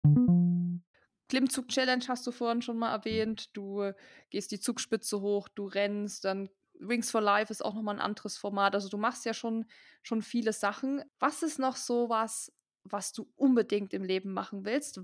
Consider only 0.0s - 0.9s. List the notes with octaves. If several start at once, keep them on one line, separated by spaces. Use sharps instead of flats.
D3
B3
F3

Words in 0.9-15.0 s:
Klimmzug-Challenge, hast du vorhin schon mal mhm. erwähnt. Du gehst die Zugspitze hoch, du rennst, dann Wings for Life ist auch nochmal ein anderes Format. Also du machst ja schon, schon viele Sachen. Was ist noch so was, was du unbedingt im Leben machen willst?